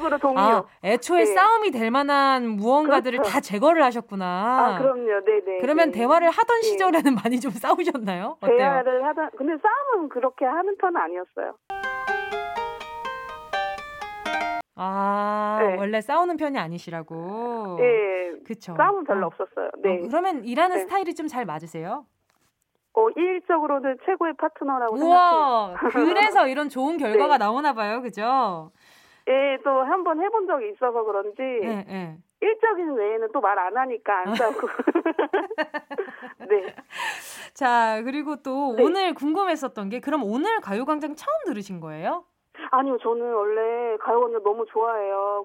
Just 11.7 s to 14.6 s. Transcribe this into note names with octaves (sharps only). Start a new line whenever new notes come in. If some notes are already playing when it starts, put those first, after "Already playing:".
Already playing: G4 G5
C5
G4 G#4 G5
G#4 F5
A#4 D#5 A#5
A#4 D#5 A#5
C5
D#5
G4 D5 G5
D5
G#4
D#4 F5
G5
F5